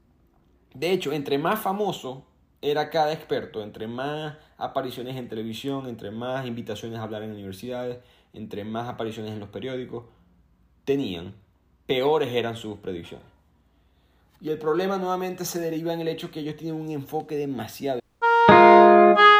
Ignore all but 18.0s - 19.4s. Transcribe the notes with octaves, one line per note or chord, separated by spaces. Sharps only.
A#4
G#3 F4
G#4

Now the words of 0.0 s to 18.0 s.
De hecho, entre más famoso era cada experto, entre más apariciones en televisión, entre más invitaciones a hablar en universidades, entre más apariciones en los periódicos tenían, peores eran sus predicciones. Y el problema nuevamente se deriva en el hecho que ellos tienen un enfoque demasiado